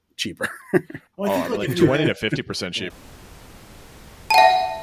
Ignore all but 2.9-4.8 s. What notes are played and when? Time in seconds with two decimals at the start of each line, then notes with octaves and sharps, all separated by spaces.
4.30 A5
4.34 F#5
4.38 E5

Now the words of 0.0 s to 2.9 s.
cheaper. Well, I Oh, think, like if you twenty to fifty percent Yeah.